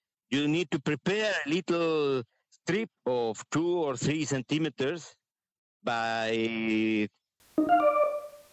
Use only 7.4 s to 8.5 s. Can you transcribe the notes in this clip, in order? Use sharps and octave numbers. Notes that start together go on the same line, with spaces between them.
D#4
F5
D5